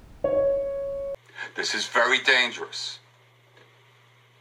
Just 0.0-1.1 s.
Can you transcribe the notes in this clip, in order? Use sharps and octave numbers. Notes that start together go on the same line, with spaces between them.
C#5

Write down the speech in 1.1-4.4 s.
This is very dangerous.